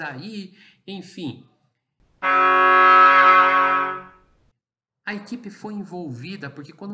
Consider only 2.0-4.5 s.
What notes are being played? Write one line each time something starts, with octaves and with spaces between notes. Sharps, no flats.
C#3 F#3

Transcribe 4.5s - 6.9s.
A equipe foi envolvida, porque quando